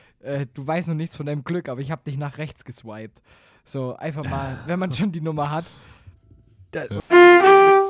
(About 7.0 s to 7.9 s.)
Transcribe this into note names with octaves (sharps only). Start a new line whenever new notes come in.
F4
G4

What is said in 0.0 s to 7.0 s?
äh, du weißt noch nichts von deinem Glück, aber ich habe dich nach rechts geswiped. So, einfach mal, wenn man schon die Nummer hat. Da, Ja.